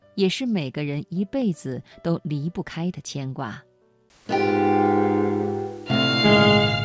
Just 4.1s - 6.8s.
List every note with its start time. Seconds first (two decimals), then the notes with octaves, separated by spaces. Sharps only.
4.29 G#2 B3 F4 G4
5.90 D2 A2 C3 F5
6.24 G#1 A#2 C#3 G#3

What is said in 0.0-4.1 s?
也是每个人一辈子都离不开的牵挂。